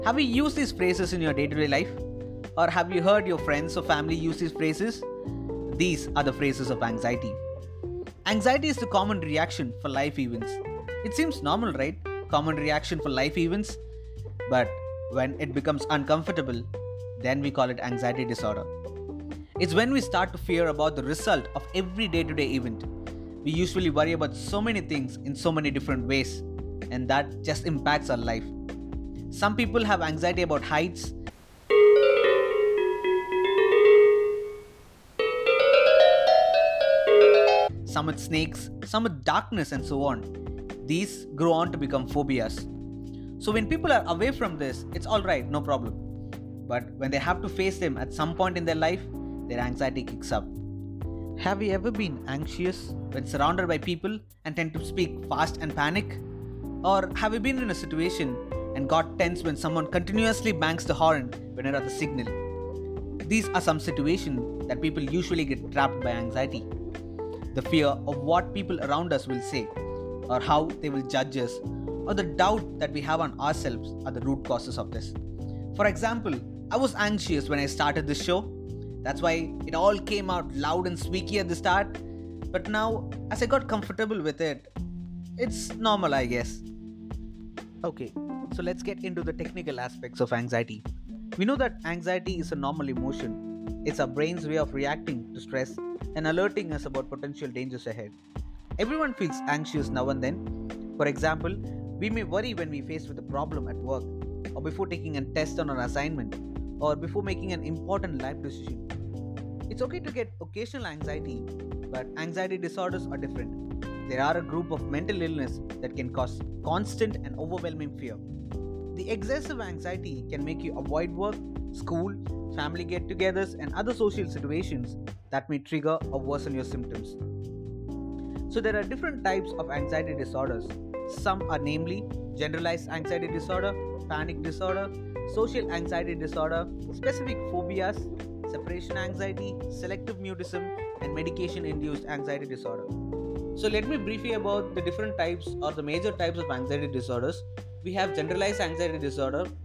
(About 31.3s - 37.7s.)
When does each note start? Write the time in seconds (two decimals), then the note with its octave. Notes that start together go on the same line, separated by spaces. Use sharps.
31.70 G#4 A#4
31.96 C#5
32.03 C5
32.10 B4
32.17 A#4
32.24 G4 A4
32.51 G#4
32.78 F#4
33.04 F#4
33.32 F#4
33.45 G4
33.58 G4 A4
33.72 G#4 A#4
33.85 G#4 A#4
35.19 A4 B4
35.46 A#4 C5
35.60 B4 C#5
35.73 C5 D5
35.86 C#5 D#5
36.00 D#5 F5
36.27 E5 F#5
36.54 D5 E5
36.81 C#5 D#5
37.07 G#4 A#4
37.21 C5 D5
37.34 D5 E5
37.47 F#5 G#5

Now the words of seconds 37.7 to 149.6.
some with snakes, some with darkness, and so on. These grow on to become phobias. So, when people are away from this, it's alright, no problem. But when they have to face them at some point in their life, their anxiety kicks up. Have you ever been anxious when surrounded by people and tend to speak fast and panic? Or have you been in a situation and got tense when someone continuously bangs the horn when you're at the signal? These are some situations that people usually get trapped by anxiety. The fear of what people around us will say, or how they will judge us, or the doubt that we have on ourselves are the root causes of this. For example, I was anxious when I started this show. That's why it all came out loud and squeaky at the start. But now, as I got comfortable with it, it's normal, I guess. Okay, so let's get into the technical aspects of anxiety. We know that anxiety is a normal emotion, it's our brain's way of reacting to stress and alerting us about potential dangers ahead. Everyone feels anxious now and then. For example, we may worry when we face with a problem at work, or before taking a test on an assignment, or before making an important life decision. It's okay to get occasional anxiety, but anxiety disorders are different. There are a group of mental illness that can cause constant and overwhelming fear. The excessive anxiety can make you avoid work, school, family get togethers, and other social situations that may trigger or worsen your symptoms. So, there are different types of anxiety disorders. Some are namely generalized anxiety disorder, panic disorder, social anxiety disorder, specific phobias, separation anxiety, selective mutism, and medication induced anxiety disorder. So, let me brief you about the different types or the major types of anxiety disorders. We have generalized anxiety disorder,